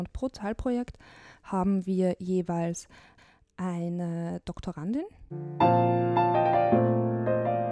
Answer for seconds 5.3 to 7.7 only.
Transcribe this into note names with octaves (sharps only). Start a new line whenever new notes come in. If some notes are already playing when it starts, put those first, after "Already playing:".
Already playing: D3 F3
A#2 F3 C4 F5 A5
F5 A5
D#5 G5
G5
D5 F5
A#2 A3 C4
C5 D#5
D5 F5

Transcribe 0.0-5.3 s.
Und pro Teilprojekt haben wir jeweils eine Doktorandin